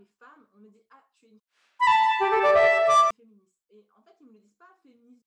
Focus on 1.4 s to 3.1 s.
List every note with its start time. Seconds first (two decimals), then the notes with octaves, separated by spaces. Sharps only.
1.80 B5
1.87 A5
2.20 G4
2.31 A4
2.43 D5
2.54 E5
2.88 D6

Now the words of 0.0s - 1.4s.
les femmes, on me dit Ah, tu es une